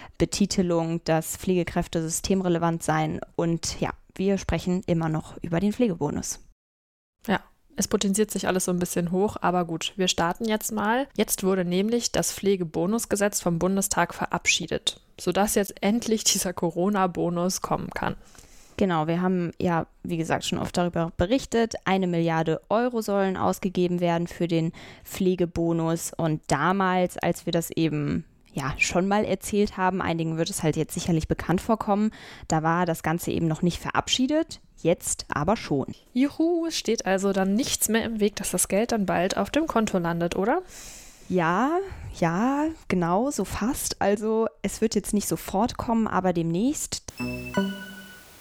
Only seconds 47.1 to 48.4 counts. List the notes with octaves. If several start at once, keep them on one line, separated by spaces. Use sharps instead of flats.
B1 B2 E7
G3 B5 F#6